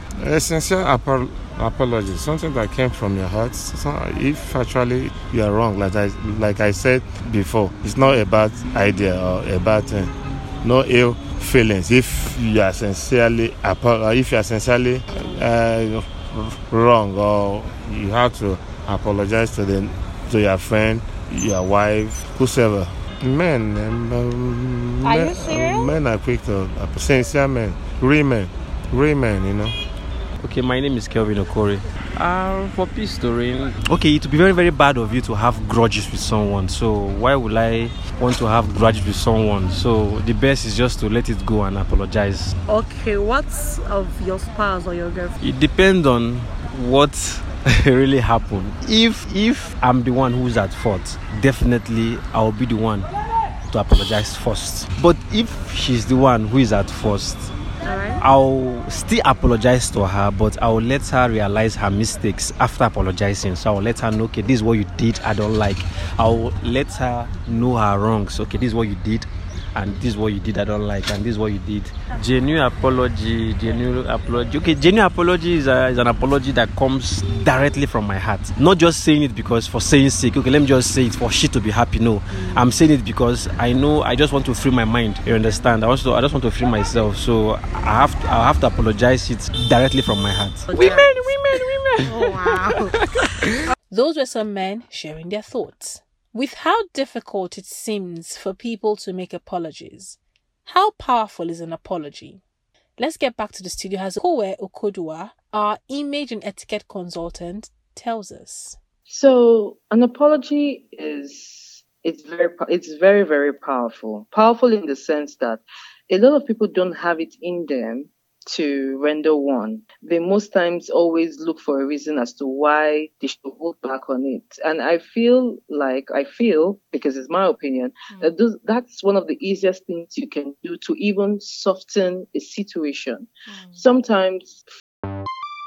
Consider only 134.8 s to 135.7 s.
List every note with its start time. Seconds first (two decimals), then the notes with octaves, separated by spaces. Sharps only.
135.04 G2
135.26 C6
135.43 D6